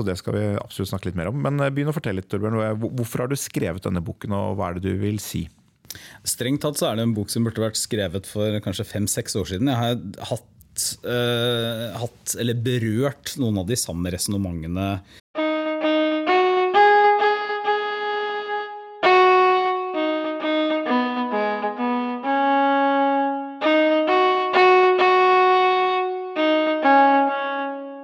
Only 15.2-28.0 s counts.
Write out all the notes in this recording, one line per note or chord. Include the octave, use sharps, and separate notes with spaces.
D#4
D#4
F#4
G#4
G#4
G#4
F#4
D#4
D#4
B3
G#3
B3
C#4
D#4
F#4
F#4
F#4
D#4
C#4
C#4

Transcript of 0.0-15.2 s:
Så det skal vi absolutt snakke litt mer om. Men eh, begynn å fortelle litt, Torbjørn. Hvorfor har du skrevet denne boken, og hva er det du vil si? Strengt tatt så er det en bok som burde vært skrevet for kanskje fem-seks år siden. Jeg har hatt, uh, hatt, eller berørt noen av de samme resonnementene